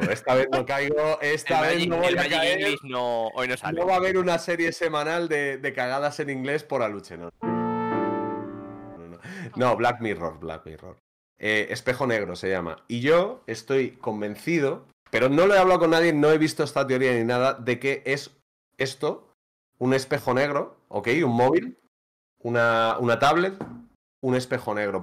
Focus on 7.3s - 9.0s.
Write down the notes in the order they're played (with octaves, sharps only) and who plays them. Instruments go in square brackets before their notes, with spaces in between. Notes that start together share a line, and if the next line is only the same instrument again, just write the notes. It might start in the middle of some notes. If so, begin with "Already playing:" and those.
[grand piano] A#2 F3 A#3 [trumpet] A4
[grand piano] A2 G3 D4 F4